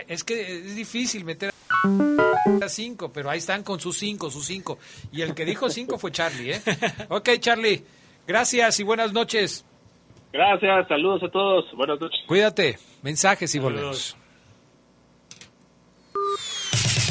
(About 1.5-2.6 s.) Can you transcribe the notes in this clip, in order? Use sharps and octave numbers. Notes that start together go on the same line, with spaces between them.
C#6 E6 F#6
G3
D4
F#4 A4 D#5 B5 F6
F#5 G#5
G#3 G4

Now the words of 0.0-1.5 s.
es que es difícil meter